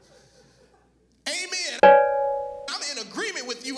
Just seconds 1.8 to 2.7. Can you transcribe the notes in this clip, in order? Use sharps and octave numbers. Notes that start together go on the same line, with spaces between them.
B4 C#5 D5 G#5